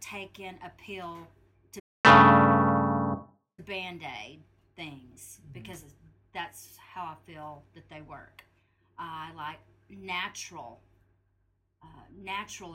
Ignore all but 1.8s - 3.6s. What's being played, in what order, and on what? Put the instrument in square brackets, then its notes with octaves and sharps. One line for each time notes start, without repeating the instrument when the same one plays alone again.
[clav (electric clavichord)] G2 C#3 A3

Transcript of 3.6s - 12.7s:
band aid things mm-hmm. because that's how I feel that they work. I like natural, uh, natural